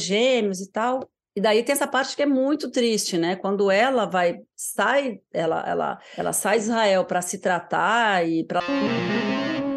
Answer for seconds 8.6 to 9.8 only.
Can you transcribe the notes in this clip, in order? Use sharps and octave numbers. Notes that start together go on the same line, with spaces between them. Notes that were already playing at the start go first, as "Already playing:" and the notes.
Already playing: F3
C#4
G#3
C3 A#3
A#2 F3
C3 G#3
A#3
G#3
C4
C#4
D#4
C#4